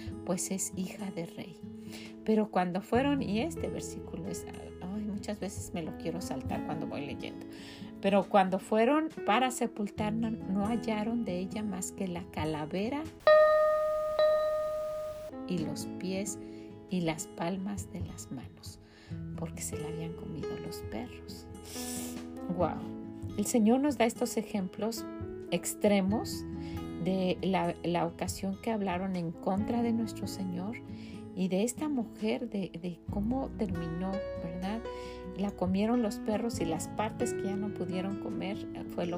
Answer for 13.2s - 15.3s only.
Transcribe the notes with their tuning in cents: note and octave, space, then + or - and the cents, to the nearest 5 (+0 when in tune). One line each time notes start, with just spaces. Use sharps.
D#5 -20
D#5 -20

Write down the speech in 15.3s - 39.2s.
y los pies y las palmas de las manos, porque se la habían comido los perros. Wow. El Señor nos da estos ejemplos extremos de la, ocasión que hablaron en contra de nuestro Señor y de esta mujer, de, cómo terminó, ¿verdad? La comieron los perros y las partes que ya no pudieron comer eh, fue lo